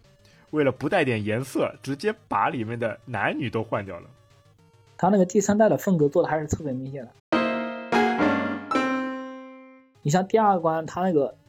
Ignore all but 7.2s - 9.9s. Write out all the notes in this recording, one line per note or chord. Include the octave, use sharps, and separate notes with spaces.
A#3 E4 C5 D#5
A#3 F#4 G#4 G#5
G2 G#3 A#3 C#4 D4
C4 E6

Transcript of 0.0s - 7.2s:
为了不带点颜色，直接把里面的男女都换掉了。他那个第三代的风格做的还是特别明显的。